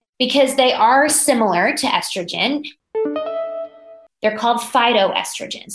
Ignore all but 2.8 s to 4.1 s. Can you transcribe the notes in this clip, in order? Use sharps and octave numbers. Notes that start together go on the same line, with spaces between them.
A4
D4
D#5
E5